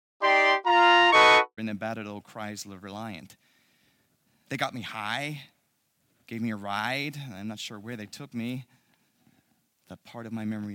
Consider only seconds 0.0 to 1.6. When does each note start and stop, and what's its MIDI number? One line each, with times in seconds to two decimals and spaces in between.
0.22 0.55 63
0.22 0.55 67
0.22 0.55 74
0.22 0.55 79
0.22 0.55 84
0.66 1.10 65
0.66 1.10 82
1.12 1.39 63
1.12 1.39 66
1.12 1.39 69
1.12 1.39 71
1.12 1.39 75
1.12 1.39 85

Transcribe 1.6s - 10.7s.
in a battered old Chrysler Reliant. They got me high, gave me a ride. I'm not sure where they took me. That part of my memory